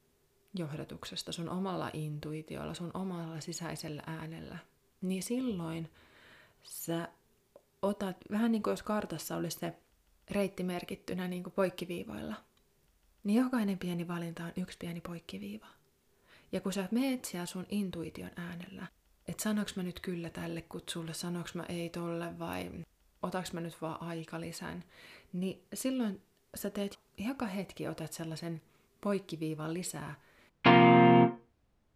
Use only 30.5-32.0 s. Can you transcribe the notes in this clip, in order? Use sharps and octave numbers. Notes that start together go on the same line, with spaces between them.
C3 F3 A#3 F4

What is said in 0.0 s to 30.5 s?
johdatuksesta, sun omalla intuitiolla, sun omalla sisäisellä äänellä, niin silloin sä otat, vähän niin kuin jos kartassa olisi se reitti merkittynä niin kuin poikkiviivoilla, niin jokainen pieni valinta on yksi pieni poikkiviiva. Ja kun sä meet siellä sun intuition äänellä, että sanoks mä nyt kyllä tälle kutsulle, sanoks mä ei tolle vai otaks mä nyt vaan aikalisän, niin silloin sä teet joka hetki otat sellaisen poikkiviivan lisää